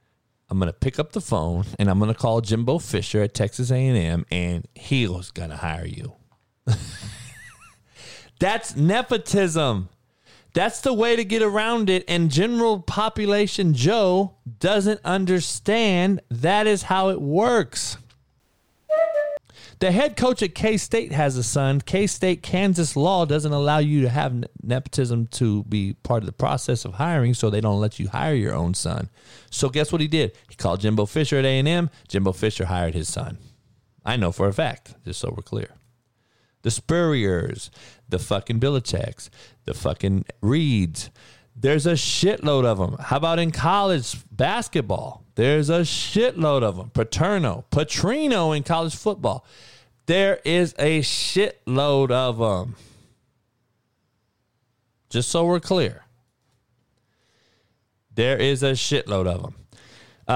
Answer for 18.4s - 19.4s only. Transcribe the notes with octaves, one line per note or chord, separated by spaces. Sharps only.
D#5
E5
D5